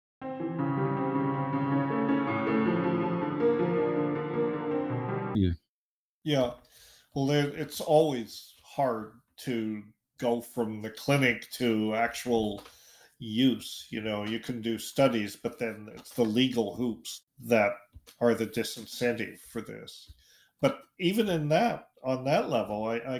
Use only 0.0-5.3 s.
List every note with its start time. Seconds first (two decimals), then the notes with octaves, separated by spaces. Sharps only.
0.21 C4
0.40 E3
0.59 C#3
0.77 G3
0.97 C4
1.15 C#3
1.34 C4
1.53 C#3
1.72 C#4
1.90 A3
2.09 C#4
2.27 A2
2.47 A3
2.66 F3
2.84 F3
3.02 F3
3.21 D3
3.40 A#3
3.59 F3
3.77 D4
3.96 D3
4.15 D3
4.34 A#3
4.53 D3
4.71 C4
4.90 B2
5.08 G3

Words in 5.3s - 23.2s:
you. Yeah, well, it's always hard to go from the clinic to actual use. You know, you can do studies, but then it's the legal hoops that are the disincentive for this. But even in that, on that level, I, I